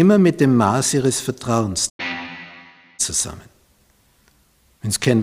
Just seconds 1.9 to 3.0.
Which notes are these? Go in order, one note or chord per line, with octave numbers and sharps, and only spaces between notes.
F2